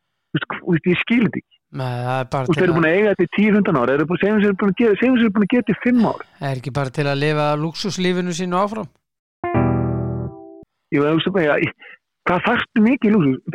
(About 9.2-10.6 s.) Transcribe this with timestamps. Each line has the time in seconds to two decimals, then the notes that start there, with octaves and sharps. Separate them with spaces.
9.44 F4
9.54 E2 B2 G3 E4 G4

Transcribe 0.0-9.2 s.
Ég skilir þetta ekki. Veist, þeir eru búin að eiga þetta í 10-15 ára, þeir eru búin að gera þetta í 5 ára. Það er ekki bara til að lifa luxuslífinu sínu áfram?